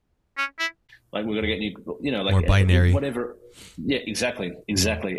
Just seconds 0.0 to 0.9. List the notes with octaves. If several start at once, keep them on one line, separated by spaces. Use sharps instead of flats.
C#4
E4